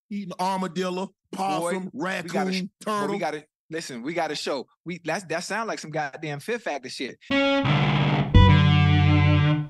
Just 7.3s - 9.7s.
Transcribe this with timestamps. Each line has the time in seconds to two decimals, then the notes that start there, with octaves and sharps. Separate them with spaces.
7.31 C#4
7.64 C2 D3
8.35 F#2 B4
8.49 D3